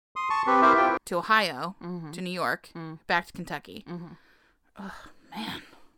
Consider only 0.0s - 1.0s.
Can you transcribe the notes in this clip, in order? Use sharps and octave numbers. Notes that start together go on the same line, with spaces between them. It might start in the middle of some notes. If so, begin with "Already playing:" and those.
C6 D#6
A5 C#6
C4 G4 B4
E4 G4 A#4 C5 E5
F4 G5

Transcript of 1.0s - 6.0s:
to Ohio, mm-hmm. to New York, mm. back to Kentucky. Oh, man.